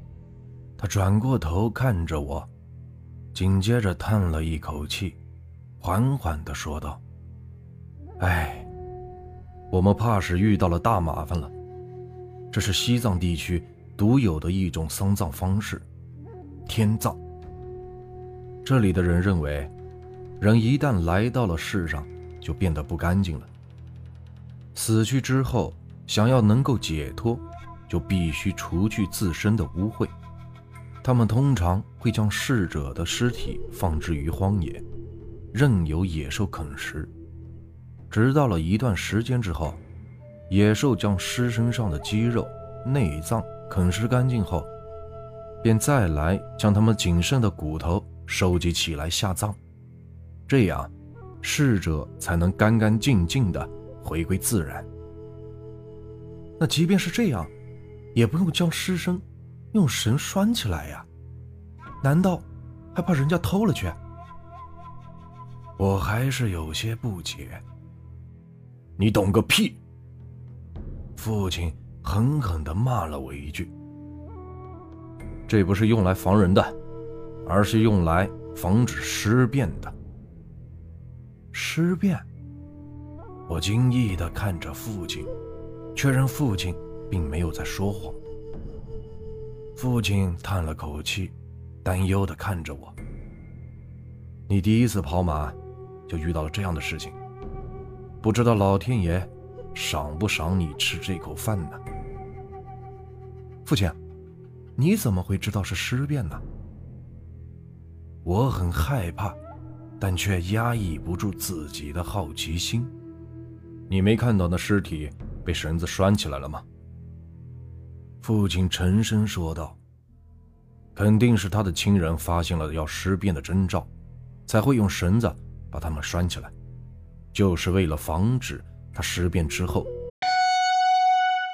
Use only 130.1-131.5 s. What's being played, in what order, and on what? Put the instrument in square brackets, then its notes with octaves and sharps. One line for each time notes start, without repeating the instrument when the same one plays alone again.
[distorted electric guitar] F#5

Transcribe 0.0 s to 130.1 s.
他转过头看着我，紧接着叹了一口气。缓缓地说道：“哎，我们怕是遇到了大麻烦了。这是西藏地区独有的一种丧葬方式——天葬。这里的人认为，人一旦来到了世上，就变得不干净了。死去之后，想要能够解脱，就必须除去自身的污秽。他们通常会将逝者的尸体放置于荒野，任由野兽啃食，直到了一段时间之后，野兽将尸身上的肌肉、内脏啃食干净后，便再来将他们仅剩的骨头收集起来下葬，这样，逝者才能干干净净的回归自然。那即便是这样，也不用将尸身。用绳拴起来呀？难道还怕人家偷了去？我还是有些不解。你懂个屁！父亲狠狠地骂了我一句：“这不是用来防人的，而是用来防止尸变的。”尸变？我惊异地看着父亲，确认父亲并没有在说谎。父亲叹了口气，担忧地看着我：“你第一次跑马，就遇到了这样的事情，不知道老天爷赏不赏你吃这口饭呢？”父亲，你怎么会知道是尸变呢？我很害怕，但却压抑不住自己的好奇心。你没看到那尸体被绳子拴起来了吗？父亲沉声说道：“肯定是他的亲人发现了要尸变的征兆，才会用绳子把他们拴起来，就是为了防止他尸变之后